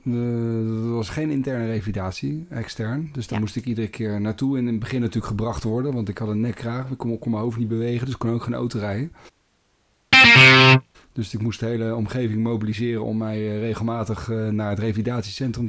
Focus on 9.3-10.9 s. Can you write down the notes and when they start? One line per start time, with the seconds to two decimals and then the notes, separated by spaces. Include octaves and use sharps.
10.13 C4
10.25 A#3
10.36 C3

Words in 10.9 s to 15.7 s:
Dus ik moest de hele omgeving mobiliseren om mij eh, regelmatig eh, naar het revalidatiecentrum